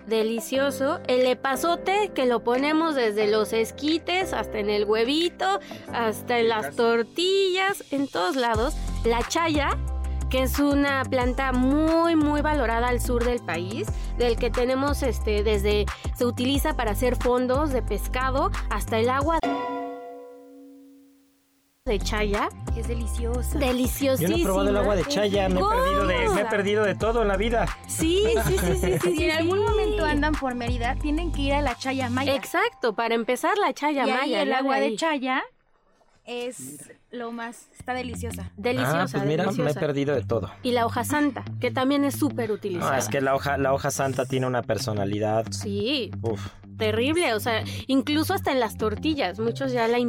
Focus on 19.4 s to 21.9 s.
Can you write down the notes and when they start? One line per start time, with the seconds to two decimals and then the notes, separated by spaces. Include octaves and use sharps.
19.43 C#4 B4 F5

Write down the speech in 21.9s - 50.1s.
de chaya, es deliciosa. Yo deliciosísima. no he probado el agua de chaya, me he, perdido de, me he perdido de todo en la vida. Sí, sí, sí, sí, sí. Si en algún momento andan por Mérida, tienen que ir a la Chaya Maya. Exacto, para empezar la chaya y ahí maya, el agua de. Chaya es lo más, está deliciosa. Deliciosa, ah, pues mira, me he deliciosa. perdido de todo. Y la hoja santa, que también es súper utilizada. No, es que la hoja, la hoja santa tiene una personalidad. Sí, Uf. Terrible, o sea, incluso hasta en las tortillas, muchos ya la imprimen.